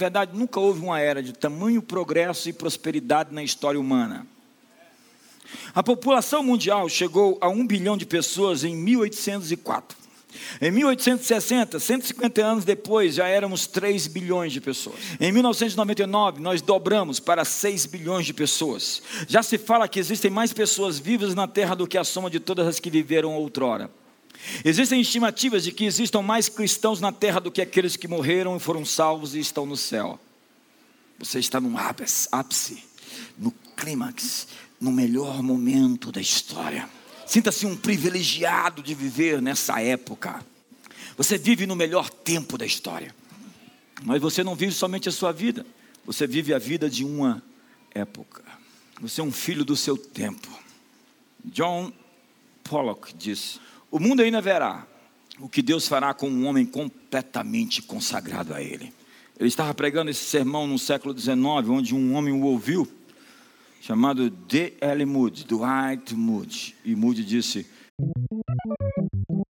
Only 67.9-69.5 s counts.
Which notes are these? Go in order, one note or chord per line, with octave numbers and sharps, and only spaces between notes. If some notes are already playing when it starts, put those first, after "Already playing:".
C#3 E3
B2
A3
B2 E5
F#5
A3
D5
G2 C#5
E3 G3
G2
E3 G3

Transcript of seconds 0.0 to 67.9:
verdade, nunca houve uma era de tamanho progresso e prosperidade na história humana. A população mundial chegou a um bilhão de pessoas em 1804. Em 1860, 150 anos depois, já éramos 3 bilhões de pessoas. Em 1999, nós dobramos para 6 bilhões de pessoas. Já se fala que existem mais pessoas vivas na Terra do que a soma de todas as que viveram outrora. Existem estimativas de que existam mais cristãos na Terra do que aqueles que morreram e foram salvos e estão no céu. Você está no ápice, no clímax, no melhor momento da história. Sinta-se um privilegiado de viver nessa época. Você vive no melhor tempo da história. Mas você não vive somente a sua vida, você vive a vida de uma época. Você é um filho do seu tempo. John Pollock disse: O mundo ainda verá o que Deus fará com um homem completamente consagrado a Ele. Ele estava pregando esse sermão no século XIX, onde um homem o ouviu chamado D.L. Moody, Dwight Moody. E Moody disse: